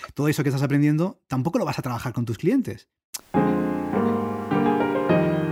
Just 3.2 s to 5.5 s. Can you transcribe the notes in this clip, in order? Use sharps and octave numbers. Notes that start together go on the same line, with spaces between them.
F2 D3 G#3 C4 G#4
G#2 G3 A#3
D3 G3 A#3 G4
G#4
A#4
C5
F2 D#3 G3 D#5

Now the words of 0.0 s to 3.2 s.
todo eso que estás aprendiendo tampoco lo vas a trabajar con tus clientes.